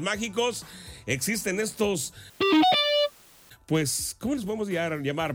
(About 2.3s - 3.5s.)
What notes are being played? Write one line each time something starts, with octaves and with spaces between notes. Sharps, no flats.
G4
D#4
F#5
D5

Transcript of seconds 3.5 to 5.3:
pues, ¿cómo les podemos llamar?